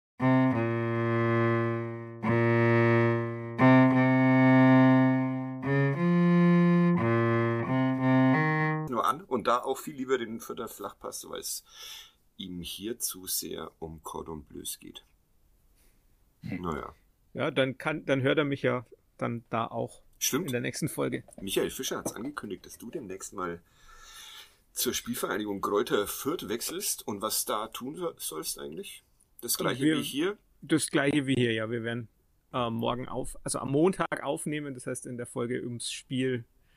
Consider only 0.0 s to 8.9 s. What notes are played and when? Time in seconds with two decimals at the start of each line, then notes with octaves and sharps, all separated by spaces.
0.21 C3
0.55 A#2
2.24 A#2
3.59 C3
3.94 C3
5.63 C#3
5.97 F3
6.98 A#2
7.66 C3
8.00 C3
8.34 D#3